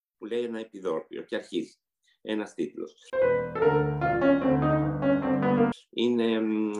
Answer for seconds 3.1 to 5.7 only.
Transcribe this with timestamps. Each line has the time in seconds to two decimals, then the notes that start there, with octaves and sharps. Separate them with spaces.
3.13 C5
3.22 E1 B4
3.55 A4
3.62 D2 D3 A#4
4.01 E1 F4
4.21 C#4
4.41 D2 D3 C4
4.62 D#4
4.82 G1
5.02 C#4
5.22 G2 D3 C4
5.42 B3
5.57 A#3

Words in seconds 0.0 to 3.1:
που λέει ένα επιδόρπιο και αρχίζει ένας τίτλος.